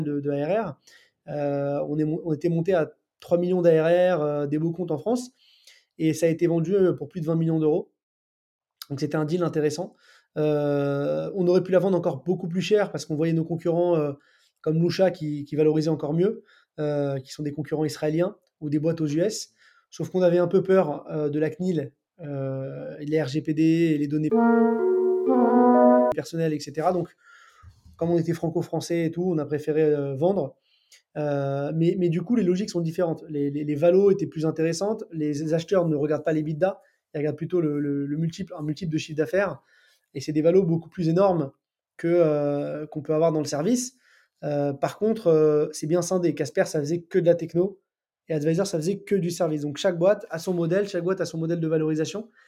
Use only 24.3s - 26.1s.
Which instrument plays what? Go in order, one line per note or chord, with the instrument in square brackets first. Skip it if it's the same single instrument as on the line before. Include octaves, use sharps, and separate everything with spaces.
[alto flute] A#3 [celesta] A4
[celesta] F#4
[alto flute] C4 [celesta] A4
[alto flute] B3
A#3
B3
[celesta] D#5